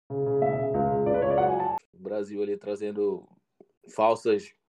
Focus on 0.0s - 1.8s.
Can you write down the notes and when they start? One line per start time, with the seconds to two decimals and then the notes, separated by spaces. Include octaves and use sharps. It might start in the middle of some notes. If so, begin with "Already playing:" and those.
0.10 C#3
0.26 C#3
0.41 E1 E5
0.58 C#3
0.74 C#2
0.90 C#3
1.06 C#2 D5
1.14 B4
1.22 C#2 C#5
1.30 D5
1.38 F#3 F#5
1.49 G#5
1.60 A5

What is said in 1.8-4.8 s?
O Brasil ali trazendo falsas